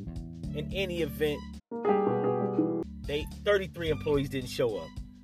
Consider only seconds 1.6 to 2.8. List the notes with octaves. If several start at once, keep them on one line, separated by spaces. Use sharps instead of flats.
A#3
G#4
G3 G4
B2
B2 G#4
G3
E3